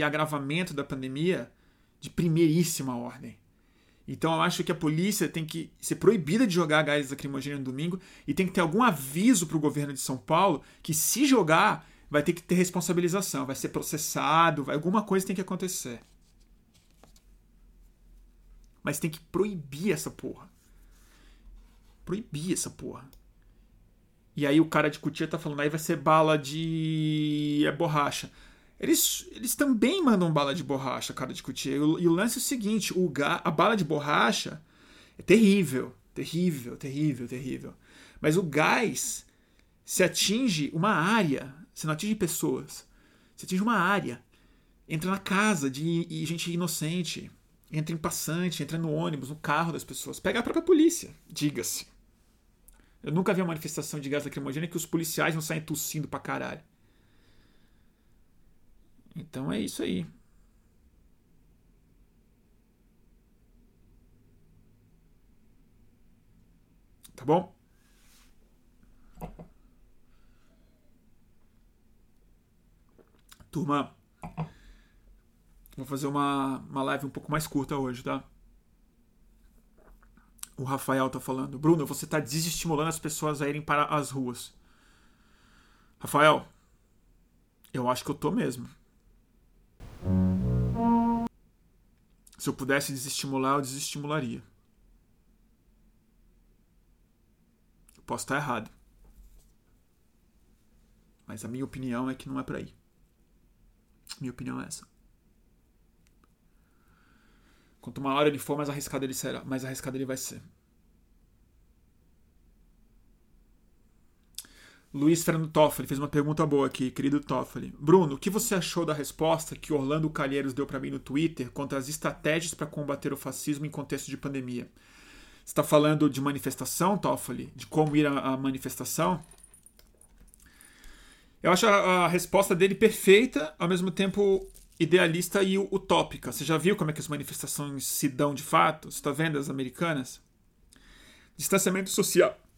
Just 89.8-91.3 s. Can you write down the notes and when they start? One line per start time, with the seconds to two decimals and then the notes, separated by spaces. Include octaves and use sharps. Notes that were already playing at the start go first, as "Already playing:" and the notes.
90.03 F#2
90.42 B1
90.77 A#3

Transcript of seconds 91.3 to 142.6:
Se eu pudesse desestimular, eu desestimularia. Eu posso estar errado. Mas a minha opinião é que não é para ir. Minha opinião é essa. Quanto maior ele for, mais arriscado ele será, mais arriscado ele vai ser. Luiz Fernando Toffoli fez uma pergunta boa aqui, querido Toffoli. Bruno, o que você achou da resposta que Orlando Calheiros deu para mim no Twitter contra as estratégias para combater o fascismo em contexto de pandemia? Você está falando de manifestação, Toffoli? De como ir à manifestação? Eu acho a, a resposta dele perfeita, ao mesmo tempo idealista e utópica. Você já viu como é que as manifestações se dão de fato? Você está vendo as americanas? Distanciamento social